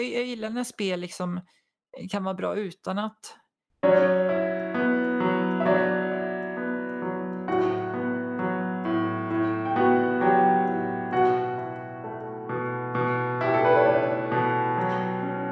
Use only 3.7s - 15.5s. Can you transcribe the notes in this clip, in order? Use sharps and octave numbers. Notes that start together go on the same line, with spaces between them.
F#3 C#4 C#5
E4
B3
F#3
E5
F#3 D4 D5
E4
B3
F#3
A2 F#4 F#5
B3
F#3
A2
A2
G5
B3 F#4 F#5
F#3 G4 G5
A2
B2 F#4 F#5
E4
A3
B2
B2
E4 G4
A4
B4
C#5
A3 D4 D5
B2
F#3
C#4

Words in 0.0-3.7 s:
Jag gillar när spel liksom kan vara bra utan att